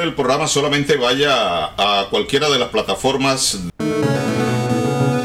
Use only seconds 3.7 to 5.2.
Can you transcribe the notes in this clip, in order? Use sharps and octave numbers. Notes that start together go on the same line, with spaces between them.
D#3 A3
D#3
C#3 C#4
B2 B3
A2
A3
B2
B3
B2
A2 B3
C#3
C#3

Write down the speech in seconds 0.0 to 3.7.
el programa, solamente vaya a cualquiera de las plataformas